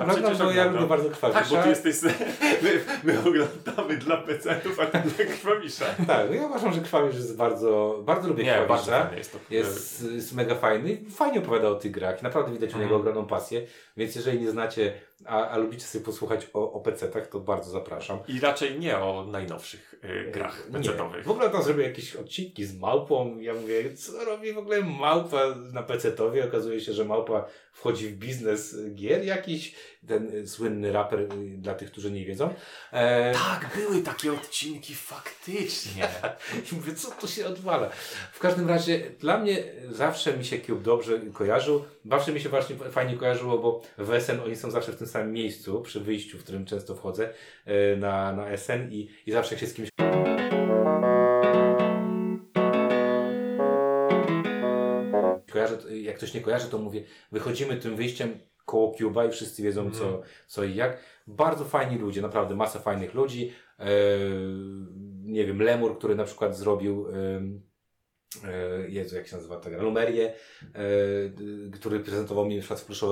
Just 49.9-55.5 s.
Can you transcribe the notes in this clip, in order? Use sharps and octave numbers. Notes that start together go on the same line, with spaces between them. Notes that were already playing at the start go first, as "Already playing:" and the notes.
F#2 E3 G#3
D#3 F#3
A3 C#4
G#3 B3
C#3 F#3 A3
A2
D#3
B2
G#3
F#3 A3
F#3 A3
B2 F#3 A3
A3 C#4
G#3 B3
C#3
F#3 A3
F#3
E3 G#3
G#3 B3
B2
G#2
F#2